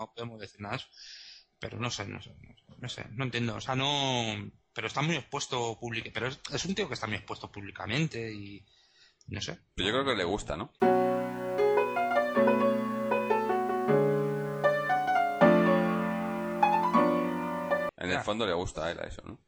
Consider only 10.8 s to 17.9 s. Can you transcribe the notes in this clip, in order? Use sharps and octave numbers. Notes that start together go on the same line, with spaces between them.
B2 F#3 C#4 F#4
G#4
B4
F5
F5
D5
B2 A3 C#4 C#5
B4
C#5
B4
A4
F#4
F#4
D3 G#3 C#4 G#4
D5
F#5
F#5
F5
F2 F3 A3 D4 D5
C#5
G#5
A5
B5
F#2 F3 B3 D4 C#6
D5